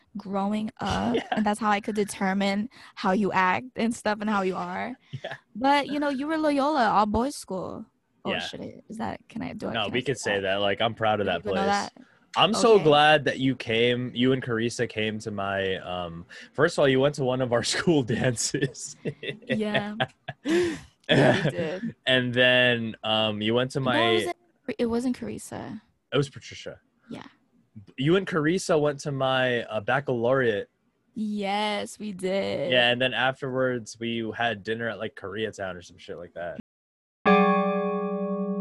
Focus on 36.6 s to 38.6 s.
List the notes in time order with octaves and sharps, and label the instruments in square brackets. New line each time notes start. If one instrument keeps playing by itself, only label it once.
[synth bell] F#3 G3 G#4 D5 C#6